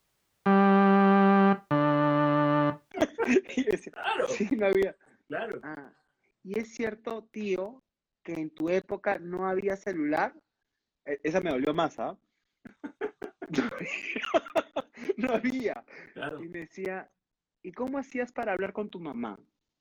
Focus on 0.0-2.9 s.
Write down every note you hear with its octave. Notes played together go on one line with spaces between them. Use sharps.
G3
D3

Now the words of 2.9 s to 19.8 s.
Y yo decía, Claro, sí, no había. claro. Ah, y es cierto, tío, que en tu época no había celular. E- Esa me dolió más, ¿ah? No había. No había. claro. Y me decía, ¿y cómo hacías para hablar con tu mamá?